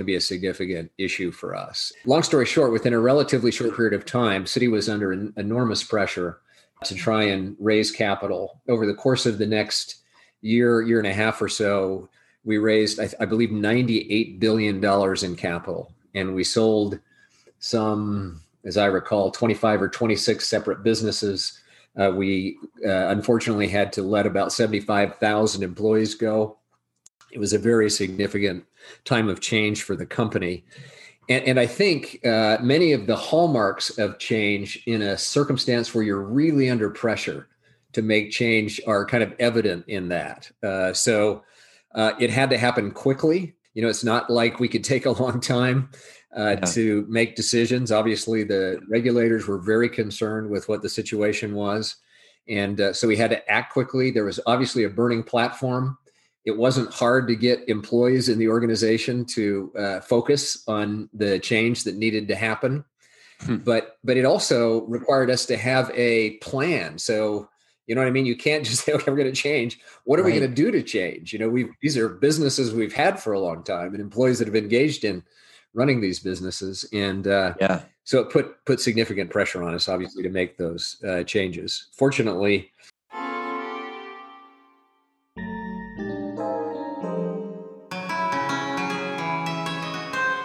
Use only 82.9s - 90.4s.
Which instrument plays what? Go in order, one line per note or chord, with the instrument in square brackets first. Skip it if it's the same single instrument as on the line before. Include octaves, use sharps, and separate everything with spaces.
[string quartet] B3 C#4 F4 G#4 A4
G4
[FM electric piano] G1 F#3 A3 A#5 A6 A#6
A#2 G#3 D#4 G4 A6
D4
D#4 A#4 C5 D#5 E5 G#5
C#4 D4 A#5
F3 G3 G4 A4 C5 D#5
[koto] F#3
E4
C#3
C#4
F#3
G#4
E3
E5
C#5
D#5
F#4
C5